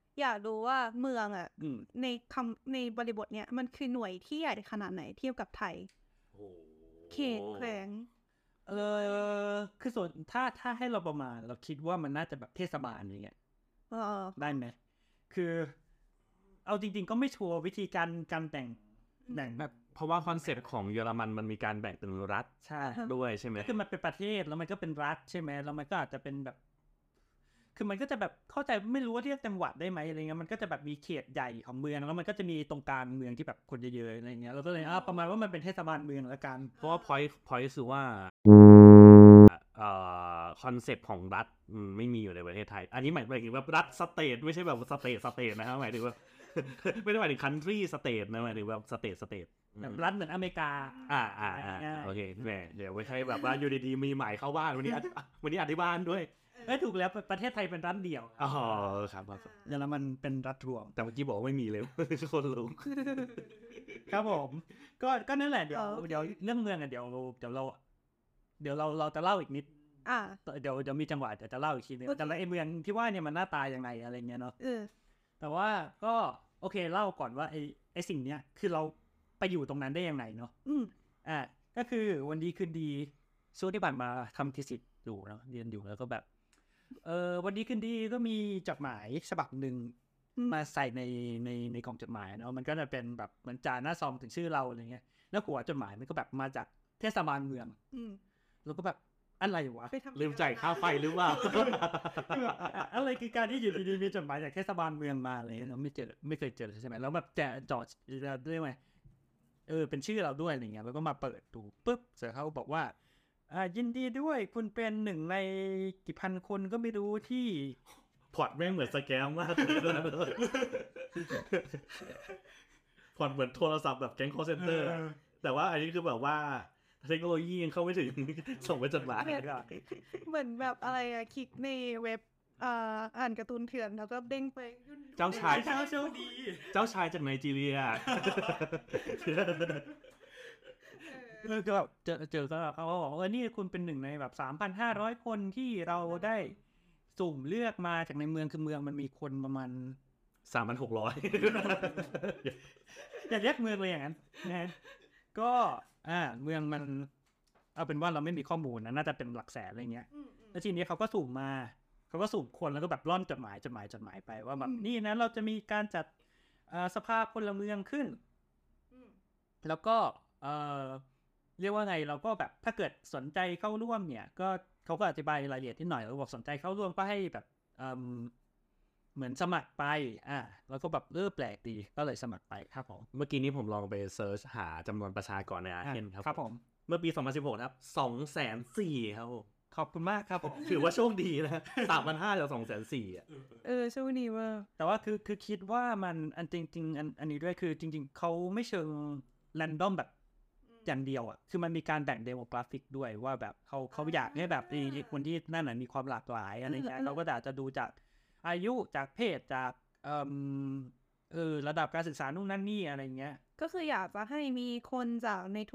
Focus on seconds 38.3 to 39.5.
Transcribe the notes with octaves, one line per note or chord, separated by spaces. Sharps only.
G#2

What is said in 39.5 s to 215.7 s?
เอ่ อคอนเซ็ปต์ของรัฐอืมไม่มีอยู่ในประเทศไทย อันนี้หมายถึงว่ารัฐ state ไม่ใช่แบบ state state นะครับหมายถึงว่า ไม่ได้หมายถึง country state นะหมายถึงแบบ state state แบบรัฐเหมือนอเมริกาอ่าอ่าอ่าง่ายๆโอเคแหมเดี๋ยวไม่ใช่แบบว่าอยู่ดีๆมีหมายเข้าบ้านวันนี้อธิวันนี้อธิบานด้วยเอ้ยถูกแล้วประเทศไทยเป็นรัฐเดี่ยวอ๋อครับครับเยอรมันเป็นรัฐรวม แต่เมื่อกี้บอกว่าไม่มีเลยคนรู้ครับผมก็ก็นั่นแหละเดี๋ยวเออเดี๋ยวเรื่องเมืองอะเดี๋ยวเดี๋ยวเราเดี๋ยวเราเราจะเล่าอีกนิดอะเดี๋ยวเดี๋ยวมีจังหวะเดี๋ยวจะเล่าอีกทีนึงโอเคแต่ละไอ้เมืองที่ว่าเนี่ยมันหน้าตายังไงอะไรเงี้ยเนาะเออแต่ว่าก็โอเคเล่าก่อนว่าไอ้ไอ้สิ่งเนี้ยคือเราไปอยู่ตรงนั้นได้ยังไงเนาะอืมอ่าก็คือวันดีคืนดีช่วงที่ผ่านมาทำทีสิทธ์อยู่เนาะเรียนอยู่แล้วก็แบบเออวันดีคืนดีก็มีจดหมายฉบับหนึ่งอืมมาใส่ในในในกล่องจดหมายเนาะมันก็จะเป็นแบบเหมือนจานหน้าซองถึงชื่อเราอะไรเงี้ยแล้วหัวจดหมายมันก็แบบมาจากเทศบาลเมืองอืมแล้วก็แบบอะไรวะไปทำลืมจ่ายค่าไฟหรือเปล่าแบบอะอะไรคือการที่อยู่ดีๆมีจดหมายจากเทศบาลเมืองมาอะไรเงี้ยเราไม่เจอไม่เคยเจอเลยใช่ไหมแล้วแบบแจกจอดเรียกว่าไงเออเป็นชื่อเราด้วยอะไรเงี้ยแล้วก็มาเปิดดูปุ๊บเสร็จเขาบอกว่าอ่ายินดีด้วยคุณเป็นหนึ่งในกี่พันคนก็ไม่รู้ที่ พล็อตแม่งเหมือน scam มากเล ยพล็อตเหมือนโทรศัพท์แบบแก๊งคอลเซ็นเตอร์แต่ว่าอันนี้คือแบบว่าเทคโนโลยียังเข้าไม่ถึงส่งไปจดหมายเหมือนแบบอะไรอะคลิกในเว็บอ่าอ่านการ์ตูนเถื่อนแล้วก็เด้งไปเจ้าชายเช้าโชคดีเจ้าชายจากไนจีเรียเออก็แบบเจอเจอก็เขาก็บอกว่าเออนี่คุณเป็นหนึ่งในแบบสามพันห้าร้อยคนที่เราได้สุ่มเลือกมาจากในเมืองคือเมืองมันมีคนประมาณสามพันหกร้อยอย่าเรียกเมืองเลยอย่างนั้นนะก็อ่าเมืองมันเอาเป็นว่าเราไม่มีข้อมูลนะน่าจะเป็นหลักแสนอะไรเงี้ยอืมอืมแล้วทีนี้เขาก็สุ่มมาเขาก็สุ่มคนแล้วก็แบบร่อนจดหมายจดหมายจดหมายไปว่าแบบนี่นะเราจะมีการจัดเอ่อสภาพลเมืองขึ้นอืมแล้วก็เออเรียกว่าไงเราก็แบบถ้าเกิดสนใจเข้าร่วมเนี่ย ก็เขาก็อธิบายรายละเอียดที่หน่อยแล้วบอกสนใจเข้าร่วมก็ให้แบบเอิ่มเหมือนสมัครไป อ่า แล้วก็แบบเออแปลกดี ก็เลยสมัครไปครับผม เมื่อกี้นี้ผมลองไป search หาจำนวนประชากรในอาเค่นครับ ครับผม เมื่อปี 2016 ครับ 2 0 0 0 0ครับผม ขอบคุณมากครับผม ถือว่าโชคดีนะ3,500จาก2 0 0 0 0อะ เออช่วงนี้ว่า แต่ว่าคือคือคิดว่ามันอันจริง ๆ อันอันนี้ด้วยคือจริง ๆ เขาไม่เชิงแรนดอมแบบอย่างเดียวอะ คือมันมีการแบ่งเดโมกราฟิกด้วยว่าแบบเขาเขาอยากให้แบบไอ้คนที่นั่นน่ะมีความหลากหลายอะไรเงี้ยเขาก็อาจจะดูจากอายุจากเพศจากเอ่มเออระดับการศึกษานู่นนั่นนี่อะไรเงี้ย ก็คืออยากจะให้มีคนจากใน